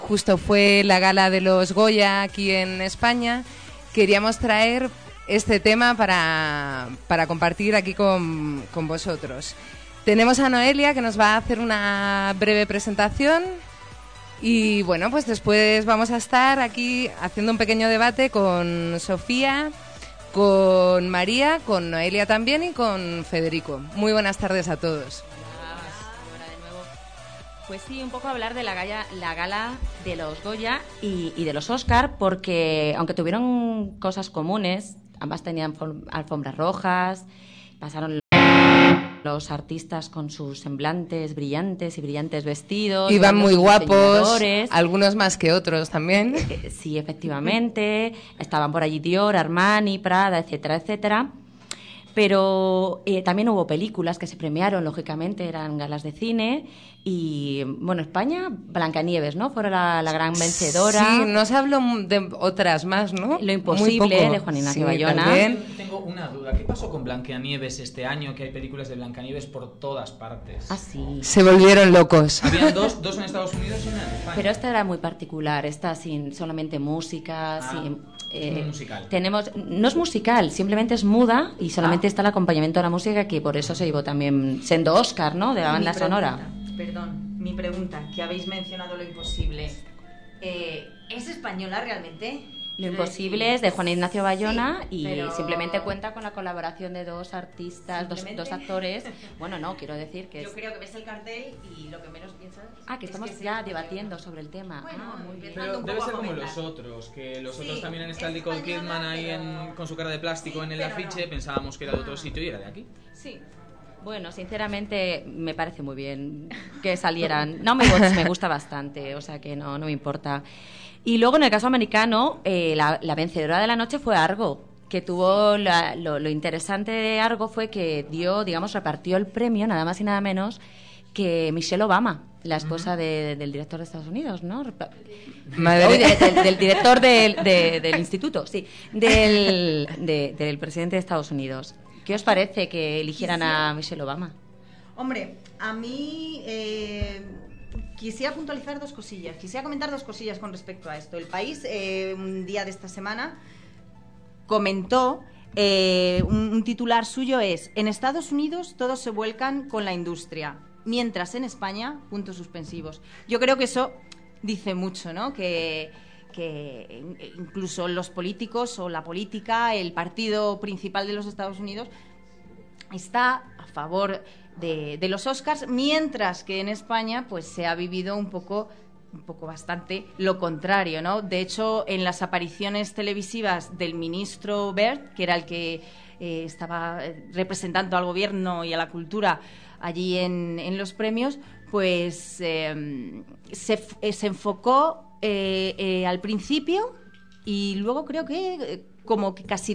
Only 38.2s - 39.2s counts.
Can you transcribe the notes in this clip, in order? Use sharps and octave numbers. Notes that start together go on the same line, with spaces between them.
F3 C#4